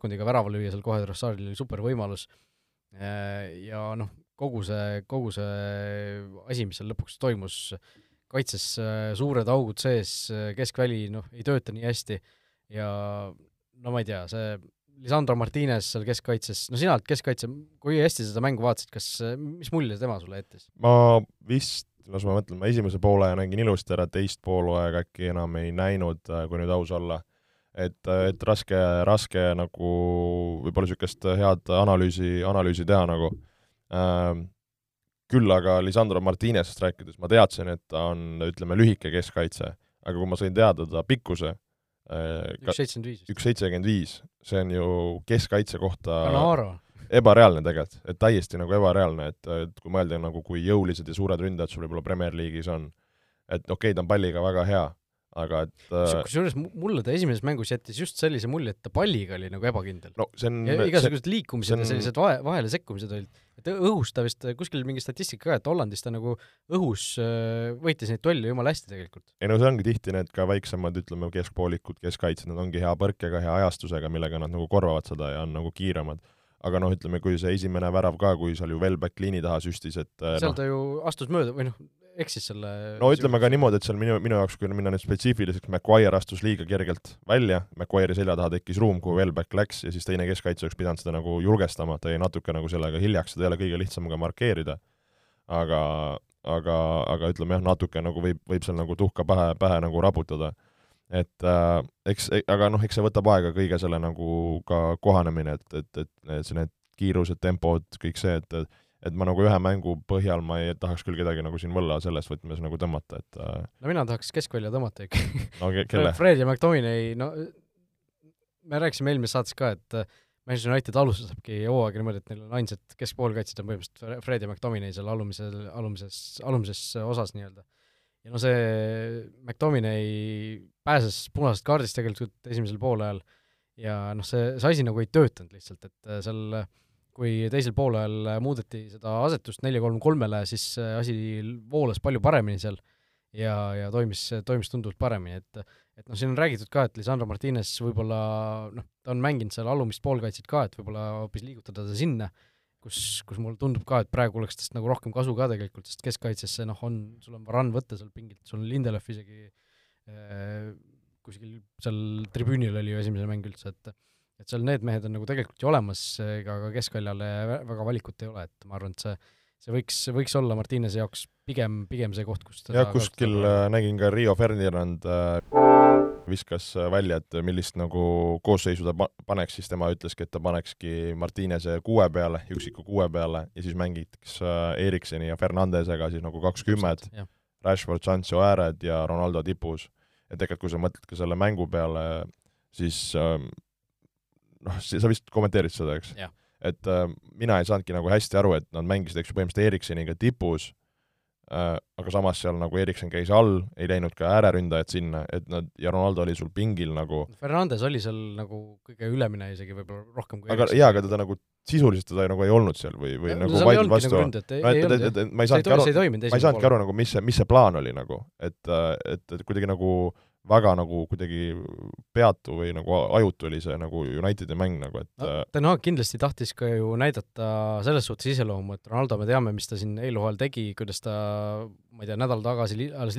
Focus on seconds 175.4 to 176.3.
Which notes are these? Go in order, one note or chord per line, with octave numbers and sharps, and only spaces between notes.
C3 D4 G4 A4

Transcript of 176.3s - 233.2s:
viskas äh, välja, et millist nagu koosseisu ta paneks, siis tema ütleski, et ta panekski Martinese kuue peale, üksiku kuue peale ja siis mängiks Erikseni ja Fernandesega siis nagu kakskümmend, Rashford, Sancho ääred ja Ronaldo tipus. et tegelikult, kui sa mõtled ka selle mängu peale, siis ähm, noh, sa vist kommenteerisid seda, eks? Et äh, mina ei saanudki nagu hästi aru, et nad mängisid, eks ju, põhimõtteliselt Erikseniga tipus äh,, aga samas seal nagu Eriksen käis all, ei läinud ka ääreründajad sinna, et nad, ja Ronaldo oli sul pingil nagu Fernandes oli seal nagu kõige ülemine isegi võib-olla rohkem kui aga jaa, aga teda nagu sisuliselt teda nagu ei olnud seal või, või ja, nagu vaidled vastu nagu et, et, et, et, et ma ei saanudki aru, ma ei saanudki aru nagu, mis see, mis see plaan oli nagu, et, äh, et, et kuidagi nagu väga nagu kuidagi peatu või nagu ajutu oli see nagu Unitedi mäng nagu, et no, äh, Ten Hag kindlasti tahtis ka ju näidata selles suhtes iseloomu, et Ronaldo, me teame, mis ta siin eelhooajal tegi, kuidas ta ma ei tea, nädal tagasi li-, alles